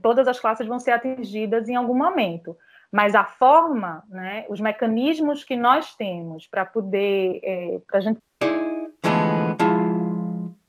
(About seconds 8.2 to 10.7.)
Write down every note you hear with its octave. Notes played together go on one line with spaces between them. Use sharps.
D#4 E4 G#4 D5
D3 E3 F3 G#3 A3 B3
F3 G#3 E4 F4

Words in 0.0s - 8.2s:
Todas as classes vão ser atingidas em algum momento. Mas a forma, né, os mecanismos que nós temos para poder, é, para a gente